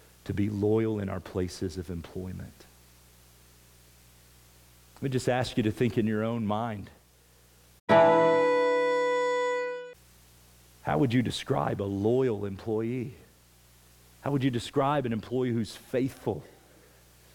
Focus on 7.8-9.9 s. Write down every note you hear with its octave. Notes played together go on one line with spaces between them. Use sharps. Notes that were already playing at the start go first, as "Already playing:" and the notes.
E3 D4 E4 B4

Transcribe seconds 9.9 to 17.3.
how would you describe a loyal employee? How would you describe an employee who's faithful?